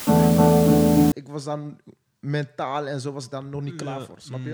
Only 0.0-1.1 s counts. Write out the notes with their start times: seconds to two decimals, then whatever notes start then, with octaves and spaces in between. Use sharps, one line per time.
0.07 E2 D3 A3 D4
0.36 E2 D3 A3 D4
0.66 E2 D3 A3 D4
0.96 D3